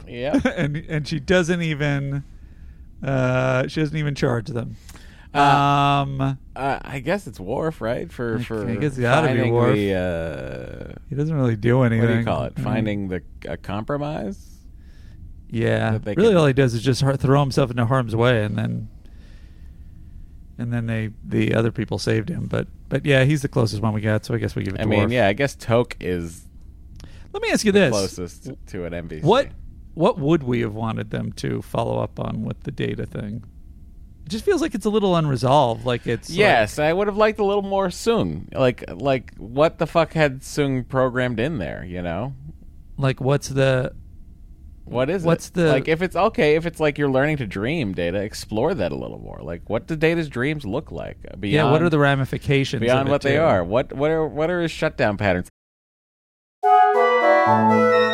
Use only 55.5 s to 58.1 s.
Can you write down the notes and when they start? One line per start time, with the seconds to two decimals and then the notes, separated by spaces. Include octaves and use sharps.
56.63 G#4 F#5
56.95 A#3 B4 B5
57.22 E4 F#4 D5
57.47 A2 A5
57.69 B4 E5
57.91 A3 E6 A#6